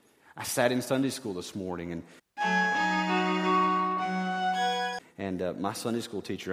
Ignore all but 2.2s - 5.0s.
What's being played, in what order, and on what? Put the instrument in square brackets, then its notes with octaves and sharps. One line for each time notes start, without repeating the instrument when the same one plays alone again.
[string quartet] F#3 A3 [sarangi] G#5
[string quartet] F#3 D#4
[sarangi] F#4
F#4
[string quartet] F#3 [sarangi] F#5
[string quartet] B4 G#6